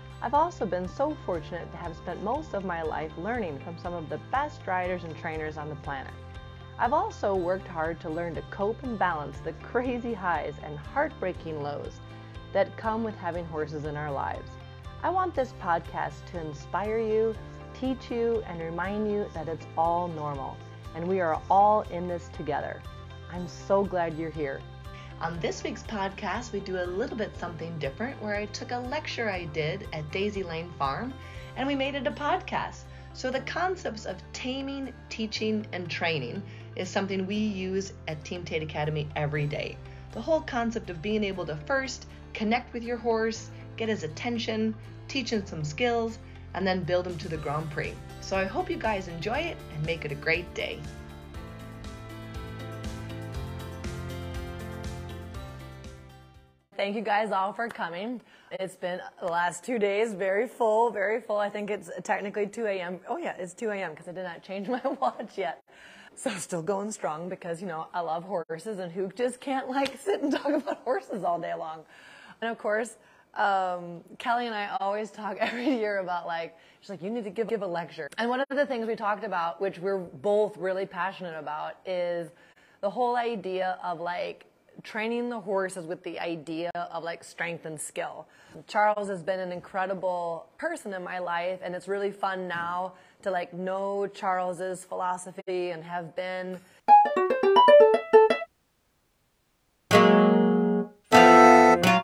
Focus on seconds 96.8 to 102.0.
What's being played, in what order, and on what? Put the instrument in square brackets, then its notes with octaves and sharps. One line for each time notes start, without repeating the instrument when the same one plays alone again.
[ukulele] G#5
D5
F#4
C5
G4
B5
D5
A4
E5
A4
E5
[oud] F#3 G#3 A#3
[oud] E2 F3 F5 [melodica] B3 A4 E5
[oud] F#3 F4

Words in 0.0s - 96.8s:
I've also been so fortunate to have spent most of my life learning from some of the best riders and trainers on the planet. I've also worked hard to learn to cope and balance the crazy highs and heartbreaking lows that come with having horses in our lives. I want this podcast to inspire you, teach you, and remind you that it's all normal and we are all in this together. I'm so glad you're here. On this week's podcast, we do a little bit something different where I took a lecture I did at Daisy Lane Farm and we made it a podcast. So, the concepts of taming, teaching, and training is something we use at Team Tate Academy every day. The whole concept of being able to first connect with your horse, get his attention, teach him some skills, and then build him to the Grand Prix. So, I hope you guys enjoy it and make it a great day. Thank you guys all for coming. It's been the last two days very full, very full. I think it's technically 2 a.m. Oh yeah, it's 2 a.m. because I did not change my watch yet. So still going strong because, you know, I love horses and who just can't like sit and talk about horses all day long. And of course, um, Kelly and I always talk every year about like, she's like, you need to give, give a lecture. And one of the things we talked about, which we're both really passionate about is the whole idea of like training the horses with the idea of like strength and skill. Charles has been an incredible person in my life and it's really fun now to like know Charles's philosophy and have been